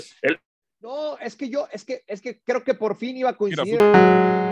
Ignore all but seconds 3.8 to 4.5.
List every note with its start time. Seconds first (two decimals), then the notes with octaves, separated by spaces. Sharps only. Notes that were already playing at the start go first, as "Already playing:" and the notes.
Already playing: G#3
3.94 F#3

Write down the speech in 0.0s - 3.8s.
El- No, es que yo, es que, es que creo que por fin iba a coincidir